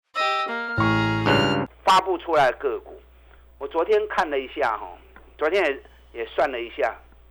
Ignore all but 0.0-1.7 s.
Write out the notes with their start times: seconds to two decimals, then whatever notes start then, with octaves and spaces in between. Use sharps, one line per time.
0.15 G4 D#5 E6
0.48 A#3 F6
0.77 A1 G#4 A#5 C#6
1.26 C#2 G2 C#3 F6 F#6